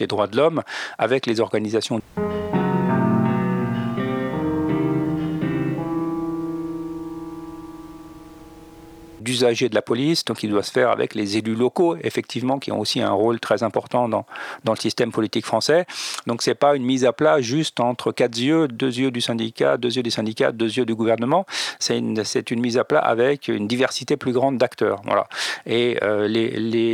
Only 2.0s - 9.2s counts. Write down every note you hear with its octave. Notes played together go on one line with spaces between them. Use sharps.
F2 G#3
C#3 F3 F#3 G#3 B3
A2 C3
F#3 B3
A#2
G3 C4
F2 D#3
C#3 E3 G3
E2
C#3 E3 G3 C4
E3